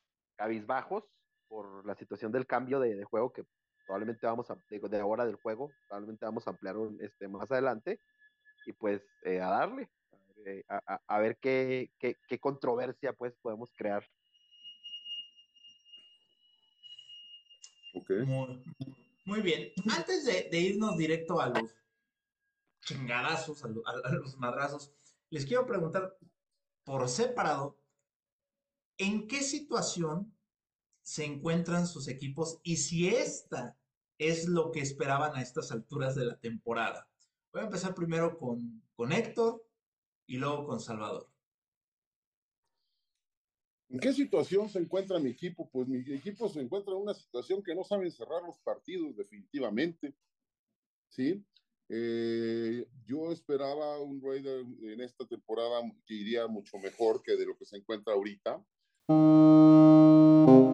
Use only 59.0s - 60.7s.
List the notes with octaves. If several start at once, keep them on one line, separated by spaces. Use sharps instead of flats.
D#3
C3